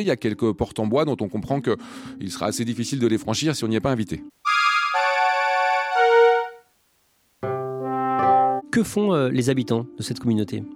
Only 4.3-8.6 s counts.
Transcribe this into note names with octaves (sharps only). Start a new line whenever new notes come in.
D6 D#6 F6 G#6 C7 D#7
C#5 F#5 A5 D7
A#4 F#5
C3
C4
G4 D5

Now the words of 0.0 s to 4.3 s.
Il y a quelques portes en bois dont on comprend qu'il sera assez difficile de les franchir si on n'y est pas invité.